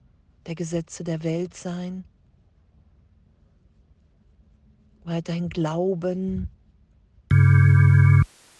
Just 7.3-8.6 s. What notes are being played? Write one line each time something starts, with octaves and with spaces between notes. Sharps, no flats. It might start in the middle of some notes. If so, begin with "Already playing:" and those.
G2 C#3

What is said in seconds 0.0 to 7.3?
der Gesetze der Welt sein? Weiterhin glauben,